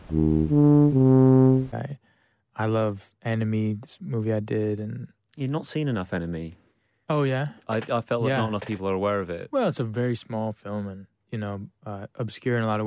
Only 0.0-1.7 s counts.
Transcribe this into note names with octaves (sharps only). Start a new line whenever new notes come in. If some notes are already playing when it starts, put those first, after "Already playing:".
D#2
D3
C3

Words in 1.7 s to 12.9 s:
I I love Enemy, this movie I did, and You've not seen enough Enemy. oh yeah. I, I felt like Yeah. not enough people are aware of it. Well, it's a very small film, and you know, uh, obscure in a lot of